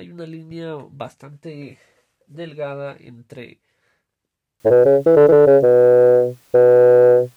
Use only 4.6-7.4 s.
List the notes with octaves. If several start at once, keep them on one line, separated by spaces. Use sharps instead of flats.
A2
B2
C#3
E3
D3
E3
D3
C#3
B2
B2